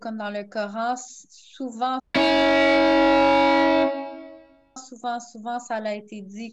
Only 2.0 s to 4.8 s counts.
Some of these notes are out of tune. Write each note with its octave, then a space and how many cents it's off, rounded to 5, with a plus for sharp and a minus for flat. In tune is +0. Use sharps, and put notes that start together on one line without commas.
C#4 +0 E4 -35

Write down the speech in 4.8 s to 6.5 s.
souvent, souvent, ça a été dit